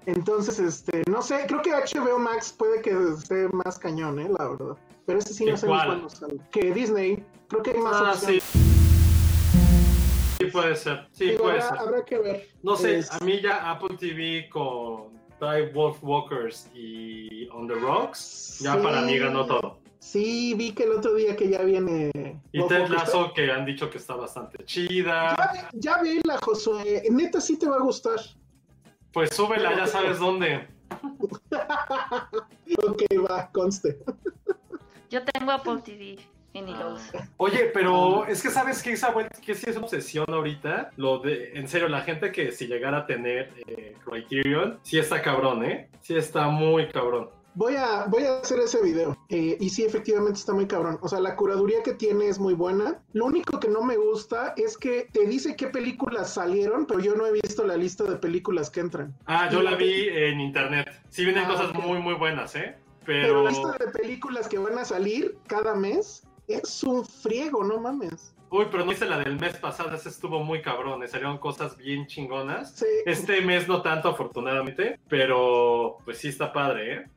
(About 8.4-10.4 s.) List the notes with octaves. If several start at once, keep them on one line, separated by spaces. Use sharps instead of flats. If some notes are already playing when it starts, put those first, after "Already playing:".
D1 B1 E2
D#1 B1 F3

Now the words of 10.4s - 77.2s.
sí, puede ser. Sí, Digo, puede habrá, ser. habrá que ver. No sé, Es- a mí ya Apple TV con Drive Wolf Walkers y On the Rocks, ya Sí. para mí ganó todo. Sí, vi que el otro día que ya viene... Y Ted Lasso, que han dicho que está bastante chida. Ya, ya vi la Josué, neta sí te va a gustar. Pues súbela, ya sabes dónde. Ok, va, conste. Yo tengo Apple TV y ni lo uso. Oye, pero es que sabes que esa vuelta, que sí es obsesión ahorita. Lo de, en serio, la gente que si llegara a tener eh, Criterion, sí está cabrón, ¿eh? Sí está muy cabrón. Voy a, voy a hacer ese video. eh, y sí, efectivamente está muy cabrón. O sea, la curaduría que tiene es muy buena. Lo único que no me gusta es que te dice qué películas salieron, pero yo no he visto la lista de películas que entran. Ah, yo la vi en internet. Sí vienen Ah, cosas muy, muy buenas, ¿eh? Pero Pero... la lista de películas que van a salir cada mes es un friego, no mames. Uy, pero no hice la del mes pasado, ese estuvo muy cabrón, me salieron cosas bien chingonas. Sí. Este mes no tanto, afortunadamente, pero pues sí está padre, ¿eh?